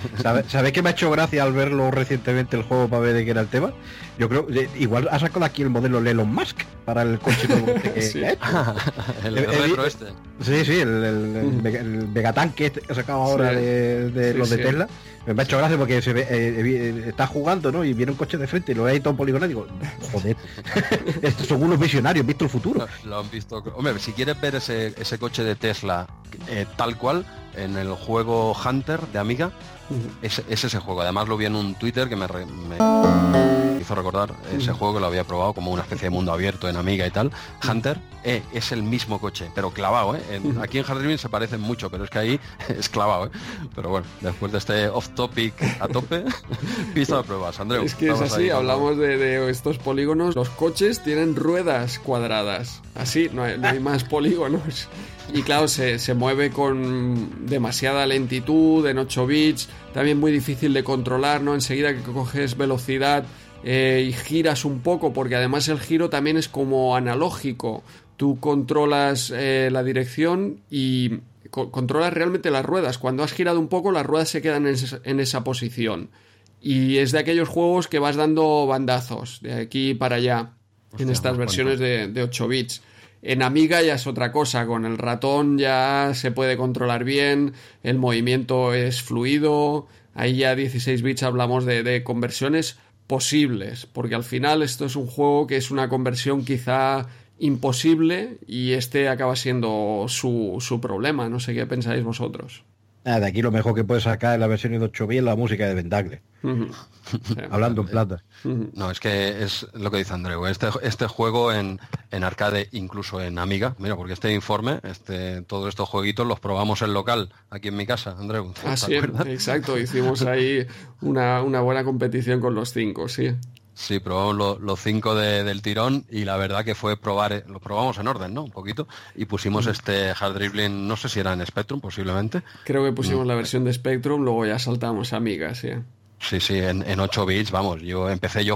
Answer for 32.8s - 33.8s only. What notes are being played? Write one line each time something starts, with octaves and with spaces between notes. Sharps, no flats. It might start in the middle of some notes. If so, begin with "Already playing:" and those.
Already playing: A3 C#4
F2
C3